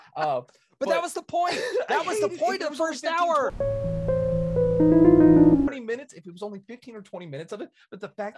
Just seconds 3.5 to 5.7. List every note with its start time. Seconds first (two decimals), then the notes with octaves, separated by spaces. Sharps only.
3.60 A2 C#5
3.84 E3
4.08 A2 C5
4.32 E3
4.56 A2 B4
4.80 E3 D#4
4.92 E4
5.04 A2 F4
5.20 D#4
5.28 E3
5.36 D4
5.52 C#4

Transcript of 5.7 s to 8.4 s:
20 minutes if it was only 15 or 20 minutes of it but the fact